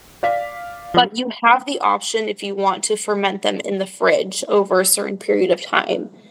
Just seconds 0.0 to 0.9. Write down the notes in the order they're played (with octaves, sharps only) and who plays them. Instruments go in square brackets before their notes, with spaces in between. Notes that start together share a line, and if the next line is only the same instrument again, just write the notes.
[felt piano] D5 F5 B6